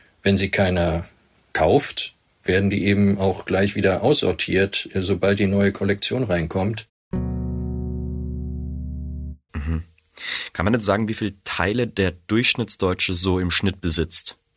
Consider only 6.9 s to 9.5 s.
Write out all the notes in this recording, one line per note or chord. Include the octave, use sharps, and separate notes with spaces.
D2 B2 F#3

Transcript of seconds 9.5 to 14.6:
Mhm. Kann man jetzt sagen, wie viele Teile der Durchschnittsdeutsche so im Schnitt besitzt?